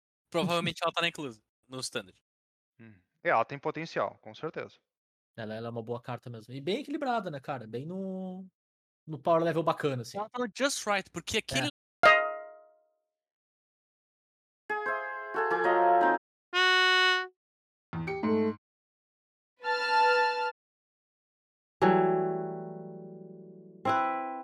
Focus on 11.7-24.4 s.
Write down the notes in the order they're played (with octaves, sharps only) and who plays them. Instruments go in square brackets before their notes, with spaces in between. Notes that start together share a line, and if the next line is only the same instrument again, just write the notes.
[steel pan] D#5 F5
[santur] G#4
C5 E5
F#4 A4 G#5
F3 A4 G#5 D6
F3 F#3 D#5 F5
C4 D#4
[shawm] F#4
[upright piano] E2
G4 C#7
[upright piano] G#2 [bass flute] A3
[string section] B4 A5 F6
[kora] E3 F#3 G3 A3
C4 E4 B4